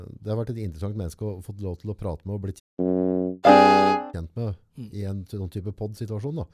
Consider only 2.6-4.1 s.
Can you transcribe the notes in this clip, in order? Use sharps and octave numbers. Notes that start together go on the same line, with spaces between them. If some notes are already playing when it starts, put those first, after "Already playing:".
F#2
G2 C4 D4 G#4 F5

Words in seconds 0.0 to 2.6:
det har vært et interessant menneske å få lov til å prate med og blitt